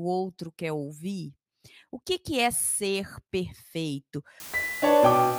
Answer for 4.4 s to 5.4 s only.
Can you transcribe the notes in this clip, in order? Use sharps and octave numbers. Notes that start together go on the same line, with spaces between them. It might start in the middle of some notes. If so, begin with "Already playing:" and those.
B6
D4 B4 C#5 A5
B2 G5 D6